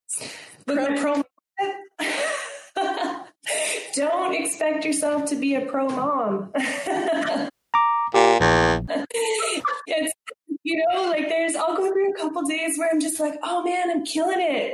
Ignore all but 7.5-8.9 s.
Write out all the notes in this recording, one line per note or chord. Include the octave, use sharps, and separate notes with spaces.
A#5 D6
A#2 G4
A#1 E2